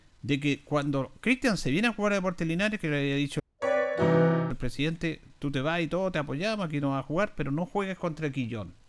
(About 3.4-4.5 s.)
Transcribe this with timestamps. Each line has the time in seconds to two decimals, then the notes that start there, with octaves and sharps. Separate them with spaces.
3.62 C4 B4 C#5 D5
3.97 C3 E3 D#4 F#4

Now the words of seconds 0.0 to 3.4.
de que cuando Cristian se viene a jugar a Deportes Linares, que le había dicho